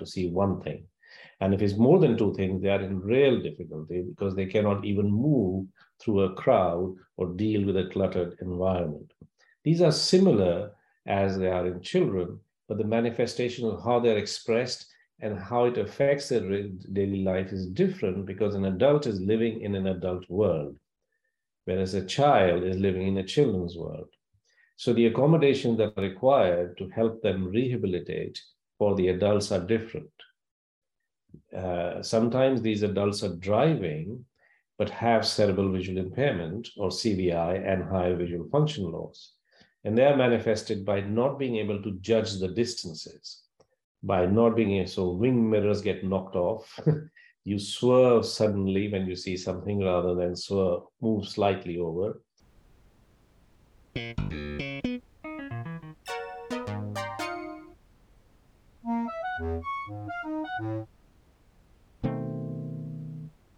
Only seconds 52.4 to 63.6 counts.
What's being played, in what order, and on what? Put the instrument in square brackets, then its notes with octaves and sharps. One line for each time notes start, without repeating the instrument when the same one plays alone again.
[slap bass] A#2
G1
D2
C#3
B3
[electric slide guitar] D#4
C#4
A#2
E3
D#3
[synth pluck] A#4 C#5 F#5 A6 E7
B3 A#4 D#5
G#2
D5 G5 A#5 C6
D#4 F4 F5 C6 D#6 C#7
[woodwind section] A#3
E5
F#5
E2
C#6
G#2
F5
D#4
F#5
A2
[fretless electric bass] B2 D#3 A3 C4